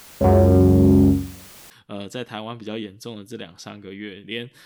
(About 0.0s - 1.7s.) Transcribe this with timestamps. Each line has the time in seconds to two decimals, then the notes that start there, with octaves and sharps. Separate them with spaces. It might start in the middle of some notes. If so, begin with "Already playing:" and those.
0.21 C#2 F#2